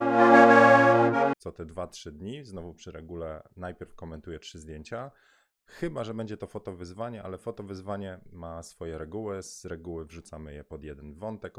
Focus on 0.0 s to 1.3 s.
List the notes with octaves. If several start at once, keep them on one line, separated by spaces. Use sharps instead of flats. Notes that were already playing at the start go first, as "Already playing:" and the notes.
Already playing: A#2 A#3 C#4
F4
C#5
C#5
C#3 A#3 C#4 A#4